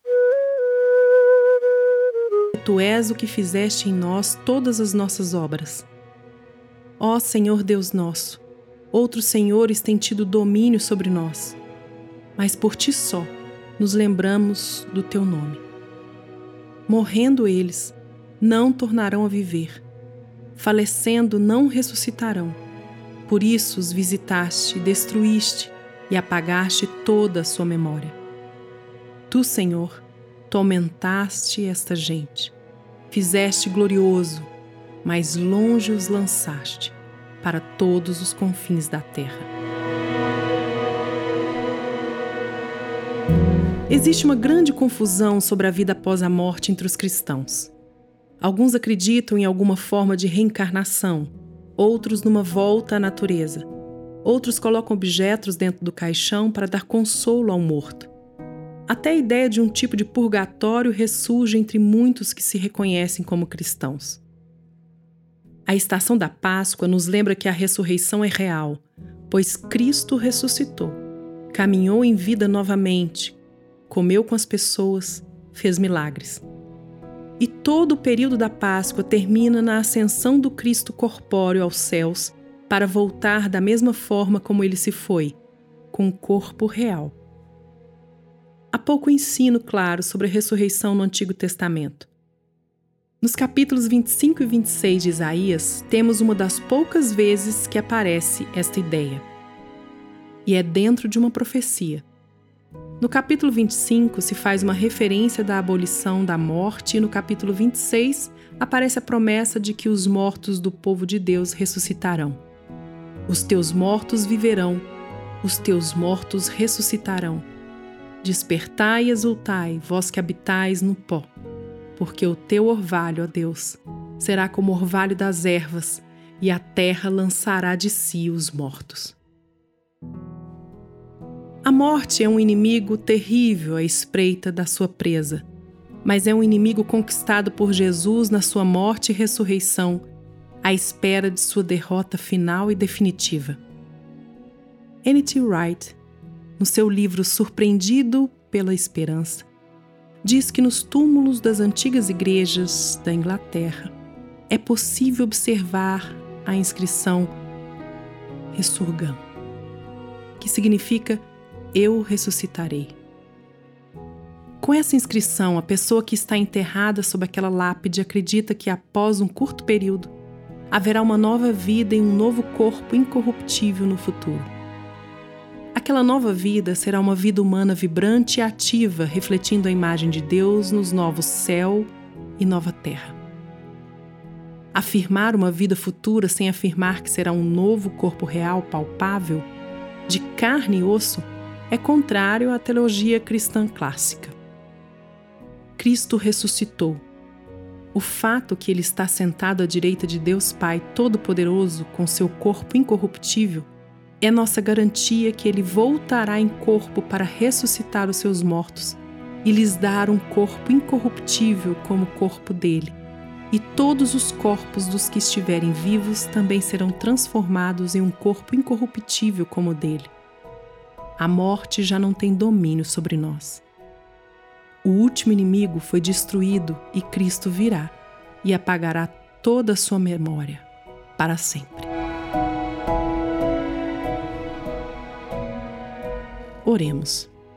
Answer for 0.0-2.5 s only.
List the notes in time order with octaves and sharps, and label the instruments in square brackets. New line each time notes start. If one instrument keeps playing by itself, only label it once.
[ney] B4
C#5
B4
B4
A#4
G#4